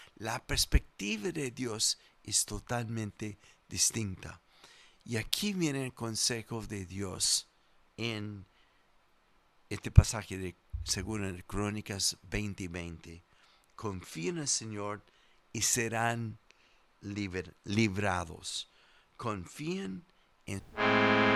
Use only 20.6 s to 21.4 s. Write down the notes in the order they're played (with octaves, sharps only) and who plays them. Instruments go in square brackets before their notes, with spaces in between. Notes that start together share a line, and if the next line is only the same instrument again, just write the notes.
[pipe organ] A2 G#3 C4